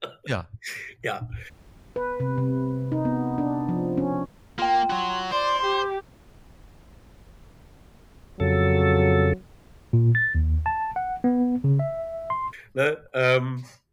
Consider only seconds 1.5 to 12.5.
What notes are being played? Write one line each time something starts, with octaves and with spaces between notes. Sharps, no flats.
B4
C3
C3
D#4
B3
D4
F3
C#4
A#3 F4 G5
F#3 F#4 C6
C5 D5 C6
G4
F2 C#3 F#3 A4
A#2
A6
D#2
A5
F#5
B3
C#3
E5
C6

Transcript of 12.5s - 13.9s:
Ne, ähm,